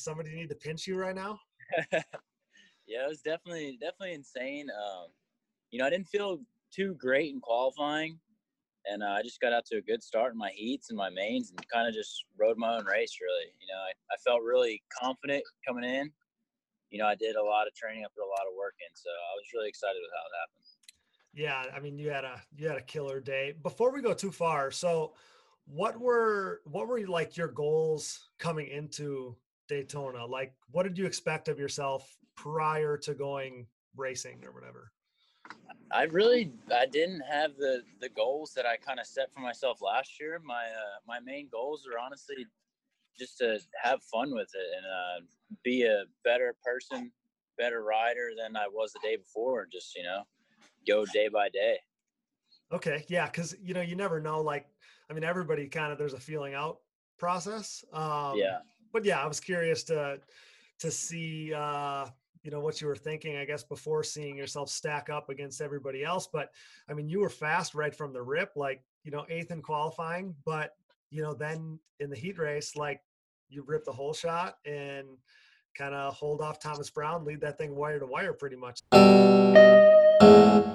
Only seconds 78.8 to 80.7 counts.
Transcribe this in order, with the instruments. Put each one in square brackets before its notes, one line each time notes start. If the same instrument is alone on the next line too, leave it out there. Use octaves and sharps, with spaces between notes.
[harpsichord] B2 G3 A4
[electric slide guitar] D#5
[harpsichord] E2 G#2 A3